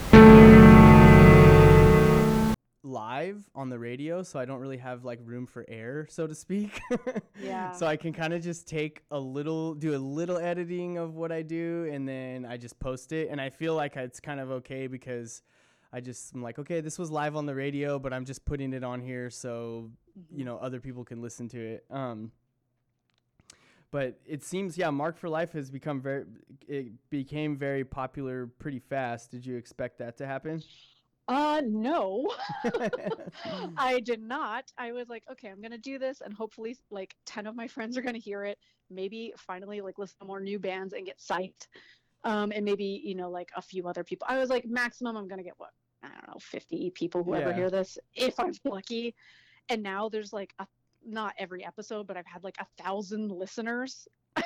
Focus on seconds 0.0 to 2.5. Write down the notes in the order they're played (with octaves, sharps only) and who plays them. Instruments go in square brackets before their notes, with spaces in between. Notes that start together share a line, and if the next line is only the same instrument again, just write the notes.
[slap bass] F#1 F2 [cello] D#3 F#3 [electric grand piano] A3